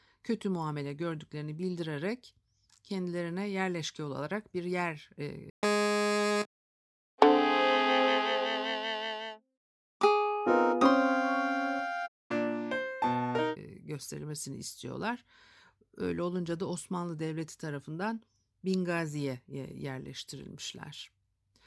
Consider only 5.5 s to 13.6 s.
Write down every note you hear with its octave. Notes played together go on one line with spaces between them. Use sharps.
G#3 G#4
D3 A3 C4 G#4
G#4 D6
B3 C4 D#4 F4 A#4
C4 C#4 F5 G5 C6 D#6
A#2 D4
C5
B2 A5
D#4 A#4